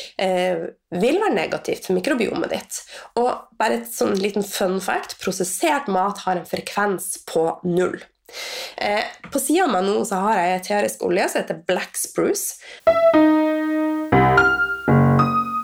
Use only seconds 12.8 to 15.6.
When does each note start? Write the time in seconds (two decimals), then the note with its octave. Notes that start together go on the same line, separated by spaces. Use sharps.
12.87 E5
13.14 D#4
14.12 C2
14.37 F6
14.88 F#1
15.19 D#6